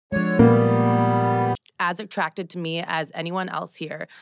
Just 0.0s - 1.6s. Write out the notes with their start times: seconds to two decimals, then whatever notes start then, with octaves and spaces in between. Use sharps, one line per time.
0.12 D3 F3 G#3 C#5
0.39 A#2 G3 A#3 B3